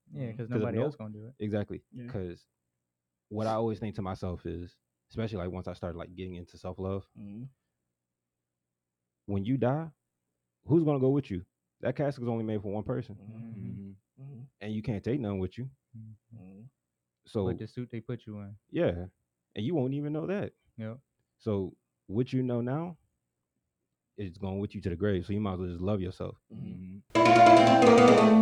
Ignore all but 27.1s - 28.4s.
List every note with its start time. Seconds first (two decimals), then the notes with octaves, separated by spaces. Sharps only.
27.15 E4
27.25 F4
27.36 F4
27.46 E4
27.57 C4
27.67 C4
27.82 B3
27.86 A#3
27.98 B3
28.08 G#3
28.18 A3